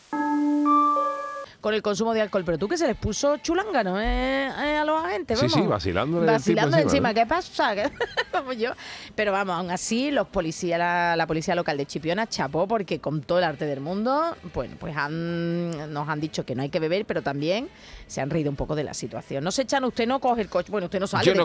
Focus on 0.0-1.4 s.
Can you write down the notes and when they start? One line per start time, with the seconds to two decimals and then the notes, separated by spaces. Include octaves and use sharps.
0.13 D4
0.66 D6
0.96 C#5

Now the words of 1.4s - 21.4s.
con el consumo de alcohol. Pero tú que se les puso chulángano ¿eh? Eh, a los agentes, Sí, vamos. sí, vacilándole del tipo Vacilando encima. ¿Qué pasa? ¿Qué- Vamos yo. Pero vamos, aún así, los policías, la, la policía local de Chipiona chapó porque con todo el arte del mundo, bueno, pues han, nos han dicho que no hay que beber, pero también se han reído un poco de la situación. No se echan, usted no coge el coche, bueno, usted no sale Yo de, no